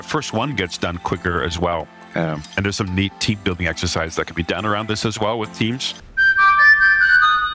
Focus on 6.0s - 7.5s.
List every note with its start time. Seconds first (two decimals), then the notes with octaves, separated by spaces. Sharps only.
6.17 G6
6.38 D6
6.58 A6
6.80 G6
7.00 F#6
7.21 D#6